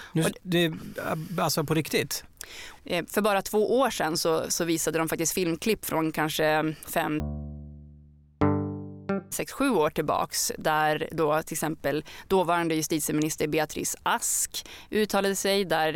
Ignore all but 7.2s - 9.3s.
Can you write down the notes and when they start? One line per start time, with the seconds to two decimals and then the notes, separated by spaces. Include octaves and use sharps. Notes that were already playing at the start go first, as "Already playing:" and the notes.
Already playing: D2
8.41 G2 D3
9.09 G3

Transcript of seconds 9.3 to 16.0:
sex, sju år tillbaks där då till exempel dåvarande justitieminister Beatrice Ask uttalade sig, där